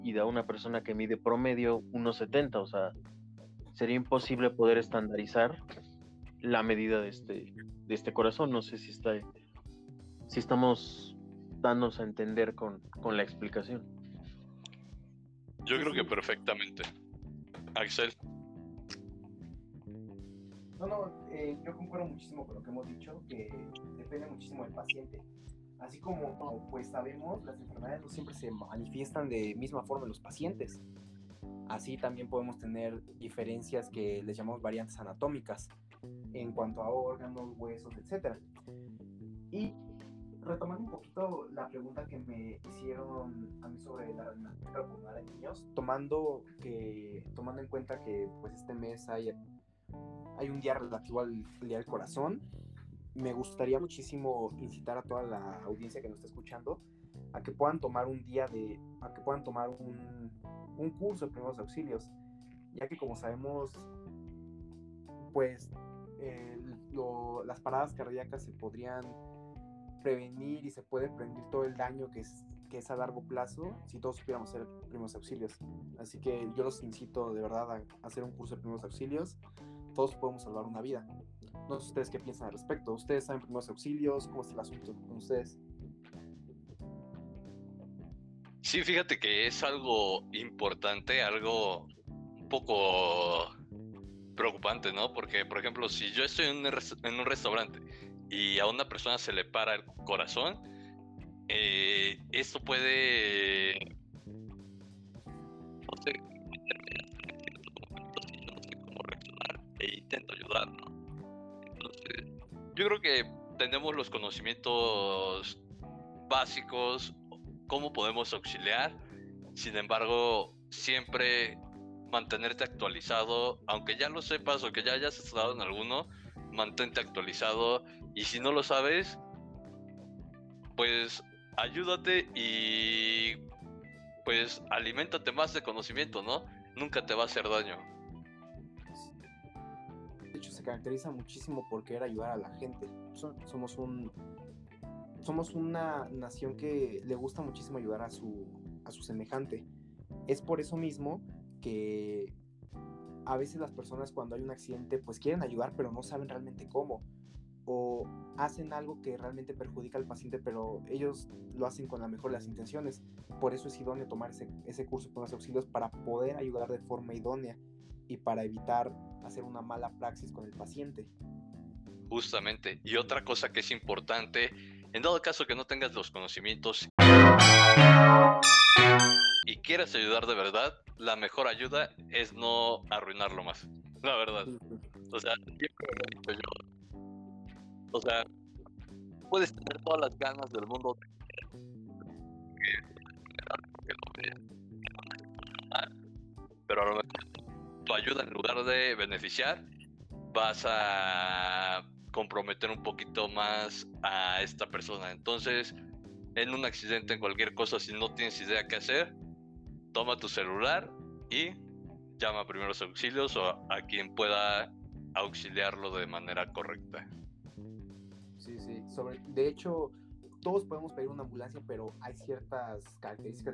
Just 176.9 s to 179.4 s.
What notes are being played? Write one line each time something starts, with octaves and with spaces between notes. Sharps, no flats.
G2 F3 C4 B4 D#5
A2 F#5 G5 C#6 B6 D#7
D3 C#4 D#5
D6 D#6 A6
B2 F#4
G6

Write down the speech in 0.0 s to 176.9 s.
y de una persona que mide promedio 1,70, o sea, sería imposible poder estandarizar la medida de este, de este corazón. No sé si está si estamos dándonos a entender con, con la explicación. Yo creo que perfectamente. Axel. No, no, eh, yo concuerdo muchísimo con lo que hemos dicho, que depende muchísimo del paciente. Así como, pues sabemos, las enfermedades no siempre se manifiestan de misma forma en los pacientes. Así también podemos tener diferencias que les llamamos variantes anatómicas en cuanto a órganos, huesos, etc. Y retomando un poquito la pregunta que me hicieron a mí sobre la radiografía pulmonar en niños, tomando, que, tomando en cuenta que pues este mes hay, hay un día relativo al Día del Corazón, me gustaría muchísimo incitar a toda la audiencia que nos está escuchando a que puedan tomar un día de, a que puedan tomar un, un curso de primeros auxilios, ya que como sabemos, pues las paradas cardíacas se podrían prevenir y se puede prevenir todo el daño que es, que es a largo plazo si todos supiéramos hacer primeros auxilios. Así que yo los incito de verdad a hacer un curso de primeros auxilios. Todos podemos salvar una vida. No sé ustedes qué piensan al respecto. ¿Ustedes saben primeros auxilios? ¿Cómo es el asunto con ustedes? Sí, fíjate que es algo importante, algo un poco preocupante, ¿no? Porque, por ejemplo, si yo estoy en un, restaurante y a una persona se le para el corazón, eh, esto puede, no sé, intento ayudar, ¿no? Entonces, yo creo que tenemos los conocimientos básicos, cómo podemos auxiliar, sin embargo, siempre mantenerte actualizado, aunque ya lo sepas o que ya hayas estado en alguno, mantente actualizado y si no lo sabes, pues ayúdate y pues aliméntate más de conocimiento, ¿no? Nunca te va a hacer daño. Caracteriza muchísimo por querer ayudar a la gente. Somos un somos una nación que le gusta muchísimo ayudar a su a su semejante. Es por eso mismo que a veces las personas cuando hay un accidente pues quieren ayudar pero no saben realmente cómo o hacen algo que realmente perjudica al paciente pero ellos lo hacen con la mejor de las intenciones por eso es idóneo tomar ese, ese curso de los auxilios para poder ayudar de forma idónea y para evitar hacer una mala praxis con el paciente justamente y otra cosa que es importante en dado caso que no tengas los conocimientos